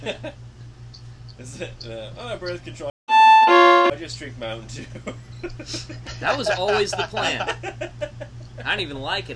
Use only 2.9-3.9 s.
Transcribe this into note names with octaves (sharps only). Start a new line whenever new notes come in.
A5
F4 C#5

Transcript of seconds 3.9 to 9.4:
I just drink Mountain Dew. That was always the plan. I don't even like it.